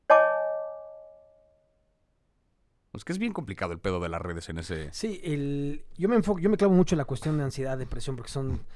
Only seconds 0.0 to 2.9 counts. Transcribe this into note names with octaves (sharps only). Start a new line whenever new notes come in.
C#5 D#5 G#5 A5 D6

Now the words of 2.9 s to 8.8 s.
Es que es bien complicado el pedo de las redes en ese... Sí, el, yo me enfoco, yo me clavo mucho en la cuestión de ansiedad, depresión, porque son